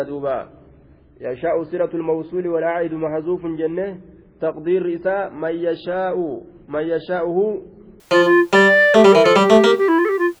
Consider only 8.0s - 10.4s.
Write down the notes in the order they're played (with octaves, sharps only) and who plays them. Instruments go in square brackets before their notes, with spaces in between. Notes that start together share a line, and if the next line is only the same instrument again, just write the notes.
[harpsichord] F3 [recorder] F4
[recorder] F4
[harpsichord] G3 [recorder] D5
[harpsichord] A3 [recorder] G4
[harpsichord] G3
[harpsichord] E3 [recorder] A#4
[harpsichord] F3 [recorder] A4
[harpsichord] G3 [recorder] G4
[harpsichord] A3
A#3
[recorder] G4
E4
F4
A4
G4
F4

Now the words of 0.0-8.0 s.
دوبا. يشاء سيرة الموصول والعائد محذوف جنة. تقدير إساء. من يشاء من يشاءه